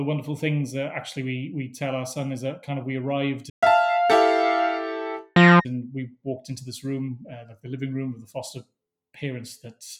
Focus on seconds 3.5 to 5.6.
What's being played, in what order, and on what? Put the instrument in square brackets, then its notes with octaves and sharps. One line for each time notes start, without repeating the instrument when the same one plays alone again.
[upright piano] E5 A5 [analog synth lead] F5
[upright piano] E4 G4 A4
[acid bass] F3 [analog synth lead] A#6